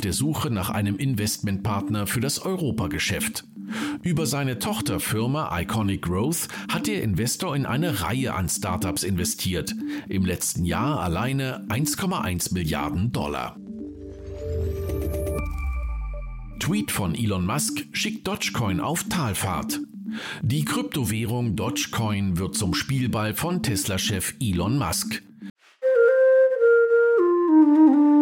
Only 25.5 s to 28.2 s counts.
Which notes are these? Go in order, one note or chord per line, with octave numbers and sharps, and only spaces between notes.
C5
A#4
C5
C5
A#4
A#4
F4
D#4
D4
D#4
C4
D4